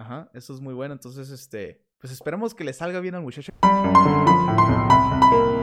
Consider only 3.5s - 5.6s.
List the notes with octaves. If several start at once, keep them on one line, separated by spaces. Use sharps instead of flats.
G3 B5
F#2
C6
D3
F3 B5
A2
C6
B1
C2 B5
C2
B5
A#3